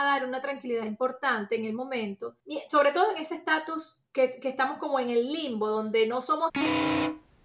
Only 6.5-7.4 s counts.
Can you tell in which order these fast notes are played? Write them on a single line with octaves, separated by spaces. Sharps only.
C#4 D#4 B4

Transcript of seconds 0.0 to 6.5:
dar una tranquilidad importante en el momento, sobre todo en ese estatus que, que, estamos como en el limbo, donde no somos